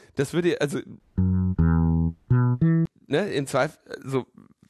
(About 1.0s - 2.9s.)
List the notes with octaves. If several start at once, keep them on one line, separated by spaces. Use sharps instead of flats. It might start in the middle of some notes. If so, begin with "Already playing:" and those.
F#2
E2
B2
E3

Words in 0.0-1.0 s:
Das würde, also,